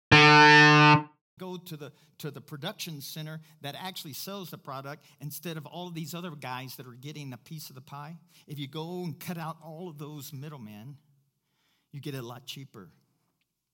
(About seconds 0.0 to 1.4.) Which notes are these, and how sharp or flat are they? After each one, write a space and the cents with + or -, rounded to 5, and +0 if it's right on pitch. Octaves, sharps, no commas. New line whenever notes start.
D3 +35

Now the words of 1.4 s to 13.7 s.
go to the to the production center that actually sells the product instead of all of these other guys that are getting a piece of the pie, if you go and cut out all of those middlemen, you get it a lot cheaper.